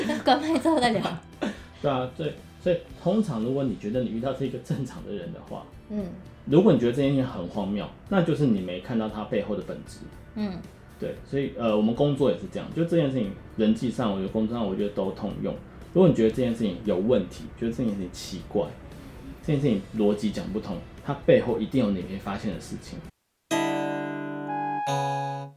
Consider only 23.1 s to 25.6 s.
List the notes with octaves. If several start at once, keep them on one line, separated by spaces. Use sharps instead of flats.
D3 G3 E4 D#5
G#5
C#3 B3